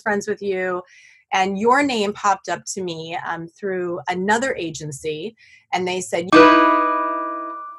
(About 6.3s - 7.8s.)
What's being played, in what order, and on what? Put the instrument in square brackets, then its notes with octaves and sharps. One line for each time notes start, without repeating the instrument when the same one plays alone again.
[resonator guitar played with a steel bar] D#4 E4 B4 [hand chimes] D6 F#6